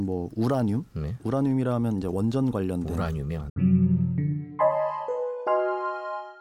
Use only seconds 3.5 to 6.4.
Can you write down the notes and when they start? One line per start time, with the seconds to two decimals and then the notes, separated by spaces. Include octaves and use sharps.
3.56 F#2 C3 F3 F#3
4.18 D3
4.59 C#5 D#5 G#5 A5 B5 C6
5.08 B4
5.47 F#4 D#5 G#5 C6 F6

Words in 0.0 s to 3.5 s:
뭐 우라늄, 네. 우라늄이라면 이제 원전 관련된 우라늄이요?